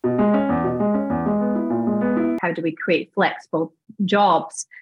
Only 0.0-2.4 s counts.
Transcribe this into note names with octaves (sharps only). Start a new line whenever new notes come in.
B2
G#3
C#4
E2
B2
G#3
C#4
E2
G#3
B3
E4
A#2
G#3
B3
E4